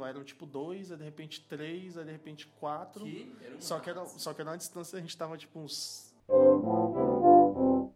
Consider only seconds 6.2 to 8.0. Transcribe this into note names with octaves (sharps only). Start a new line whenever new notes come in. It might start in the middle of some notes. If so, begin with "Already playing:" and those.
G2 D3 G3 C4 C5
A2 F3 B3
D2 C3 G3 B3 E4
G2 D3 G3 B3 F4
E2 B2 G3 C4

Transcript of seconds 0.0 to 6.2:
Eram tipo dois, aí de repente três, aí de repente quatro. Que? Era um Só que, era, só que era uma distância, a gente tava tipo uns,